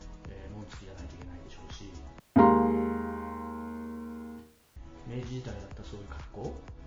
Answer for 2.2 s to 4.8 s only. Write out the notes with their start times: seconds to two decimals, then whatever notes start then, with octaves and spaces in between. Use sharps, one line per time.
2.36 D#2 G#3 G4 F5 A#5 C6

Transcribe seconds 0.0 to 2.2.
えー、紋付きじゃないといけないでしょうし